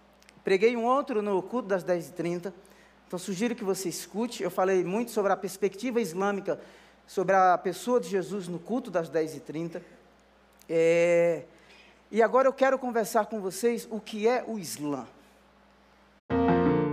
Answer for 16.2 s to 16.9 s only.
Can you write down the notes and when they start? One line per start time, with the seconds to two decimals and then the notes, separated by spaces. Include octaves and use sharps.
16.30 F2 A#3
16.48 F3
16.66 D3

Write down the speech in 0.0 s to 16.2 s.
preguei um outro no culto das dez e trinta, então sugiro que você escute, eu falei muito sobre a perspectiva islâmica, sobre a pessoa de Jesus no culto das dez e trinta, é, e agora eu quero conversar com vocês o que é o Islã